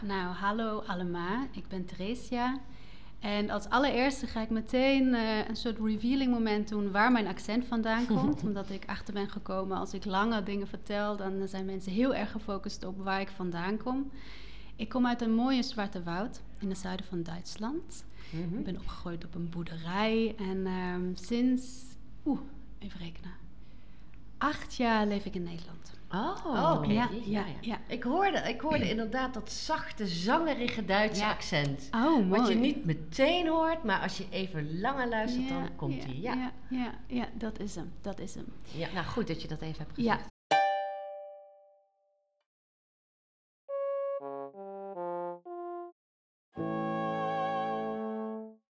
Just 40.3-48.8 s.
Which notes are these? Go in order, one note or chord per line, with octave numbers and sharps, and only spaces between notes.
D5 G5
C#5
C#3
G3
F3
F4
A1 A2 E3 A3 C#5 G5